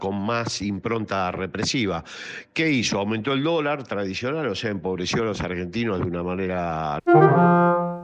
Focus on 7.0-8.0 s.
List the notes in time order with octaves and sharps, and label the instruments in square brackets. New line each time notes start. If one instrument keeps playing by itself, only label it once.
[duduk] F4
D#3
G4
C#3
F3